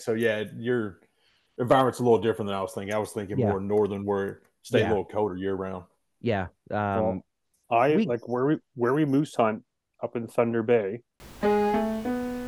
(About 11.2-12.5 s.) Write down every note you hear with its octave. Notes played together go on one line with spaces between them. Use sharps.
G#3 G#4
A3
B3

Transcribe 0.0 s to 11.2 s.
So yeah, your environment's a little different than I was thinking. I was thinking Yeah. more northern where it stay Yeah. a little colder year round. yeah, um, I We- like where we where we moose hunt up in Thunder Bay.